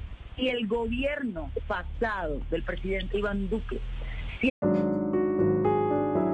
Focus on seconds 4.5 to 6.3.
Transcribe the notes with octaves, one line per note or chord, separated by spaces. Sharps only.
G#1 G#2 F#3 D4
F#4
G#1 G#2 F#3 F#4
G#4
D4
F#3 E4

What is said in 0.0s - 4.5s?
si el gobierno pasado del presidente Iván Duque, si